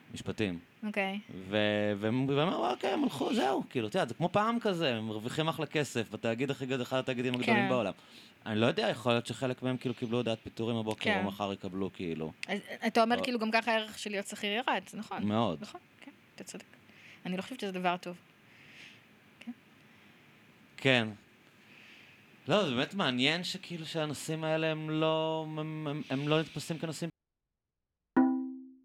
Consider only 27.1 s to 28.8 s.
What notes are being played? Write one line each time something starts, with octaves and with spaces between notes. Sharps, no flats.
C4 E4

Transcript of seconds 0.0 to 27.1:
משפטים. אוקיי. ו- והם אמרו, אוקיי, הם הלכו, זהו, כאילו, אתה יודע, זה כמו פעם כזה, הם מרוויחים אחלה כסף, בתאגיד הכי גדול, אחד התאגידים הגדולים כן. בעולם. אני לא יודע, יכול להיות שחלק מהם כאילו קיבלו הודעת פיטורים הבוקר, כן. או מחר יקבלו, כאילו. אז אתה אומר, או- כאילו, גם ככה הערך של להיות שכיר ירד, זה נכון. מאוד. נכון, כן, אתה צודק. אני לא חושבת שזה דבר טוב. כן. לא, זה באמת מעניין שכאילו שהנושאים האלה הם לא, הם, הם, הם לא נתפסים כנושאים